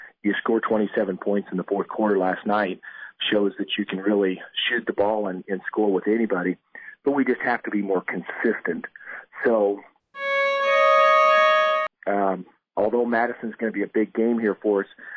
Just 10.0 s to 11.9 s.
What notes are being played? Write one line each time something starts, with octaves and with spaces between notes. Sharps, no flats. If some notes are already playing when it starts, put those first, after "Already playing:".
C#5
C#5 D#5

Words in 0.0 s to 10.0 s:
you scored 27 points in the fourth quarter last night shows that you can really shoot the ball and, and score with anybody, but we just have to be more consistent. So,